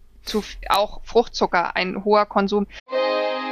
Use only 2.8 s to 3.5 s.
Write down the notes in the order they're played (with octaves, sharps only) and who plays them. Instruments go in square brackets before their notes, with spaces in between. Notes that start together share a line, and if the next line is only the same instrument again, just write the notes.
[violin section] C4 D#4 G#4 C5 D#5